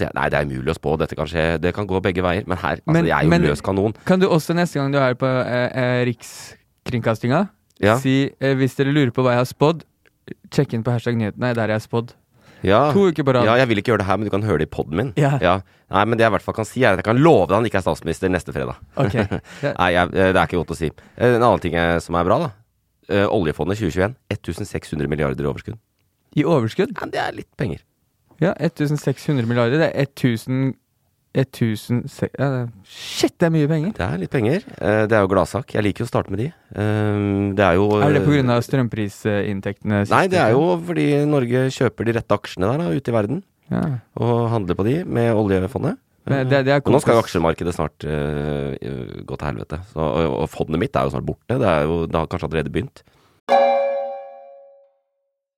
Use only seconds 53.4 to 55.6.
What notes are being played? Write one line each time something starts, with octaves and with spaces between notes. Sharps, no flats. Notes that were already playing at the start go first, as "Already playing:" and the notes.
C#5 F5 G5